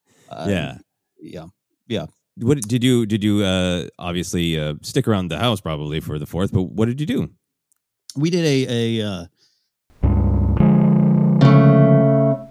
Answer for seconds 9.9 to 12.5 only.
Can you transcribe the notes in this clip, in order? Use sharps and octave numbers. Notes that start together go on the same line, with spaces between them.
C#2 G2
D3 F3 G#3
C#3 A3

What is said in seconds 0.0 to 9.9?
Um, yeah. Yeah. Yeah. What did you did you uh, obviously uh, stick around the house probably for the fourth? But what did you do? We did a a